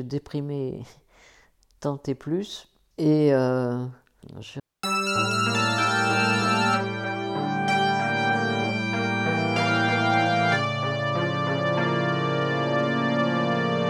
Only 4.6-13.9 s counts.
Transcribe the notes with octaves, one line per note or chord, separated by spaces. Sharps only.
G3 E6
F6
A2
F6
A#3
A5
A2 G5
A2
A2
G3
G3
D3
G3 G5
A#3
G3
A2
A#3
E3
E3 F5
E3
A2
C#3 D5
C#3
F3
C#3
A#3